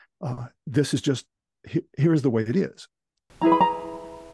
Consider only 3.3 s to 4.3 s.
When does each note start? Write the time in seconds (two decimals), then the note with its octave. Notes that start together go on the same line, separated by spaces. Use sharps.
3.41 E4 G#4 B4 A#5
3.52 B5
3.61 A#5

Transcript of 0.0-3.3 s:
uh, this is just, here's the way it is.